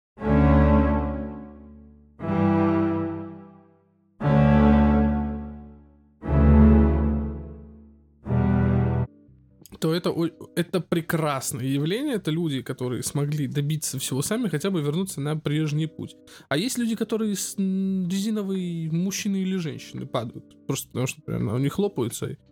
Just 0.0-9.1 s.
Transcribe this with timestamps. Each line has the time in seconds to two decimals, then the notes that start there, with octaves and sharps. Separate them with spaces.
0.19 D2 D3 A3 C#4
2.21 G2 E3 G3
4.22 D2 D3 A3 C#4
6.24 D2 C#3 E3 A3
8.26 E2 B2 G3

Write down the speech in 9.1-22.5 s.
то это, это прекрасное явление. Это люди, которые смогли добиться всего сами, хотя бы вернуться на прежний путь. А есть люди, которые с резиновой мужчины или женщины падают. Просто потому что, у них хлопаются.